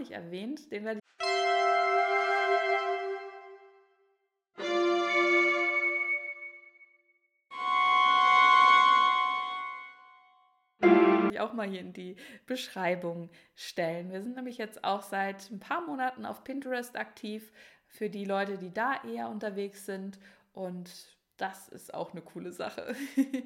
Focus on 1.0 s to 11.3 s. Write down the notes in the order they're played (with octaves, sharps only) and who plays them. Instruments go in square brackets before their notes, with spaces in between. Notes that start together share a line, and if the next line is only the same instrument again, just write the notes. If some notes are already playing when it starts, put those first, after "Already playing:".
[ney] G4 [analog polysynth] E5 C6 [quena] F5
[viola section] F4 D5
[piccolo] C#7
[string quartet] F#5 C6 C#6
[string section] G3 A3 [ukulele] E4 F4 F5